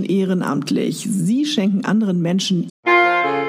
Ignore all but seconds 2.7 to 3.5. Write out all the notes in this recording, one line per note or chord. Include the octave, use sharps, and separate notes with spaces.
A#2 F4
F3
C#3 A4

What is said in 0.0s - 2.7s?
ehrenamtlich. Sie schenken anderen Menschen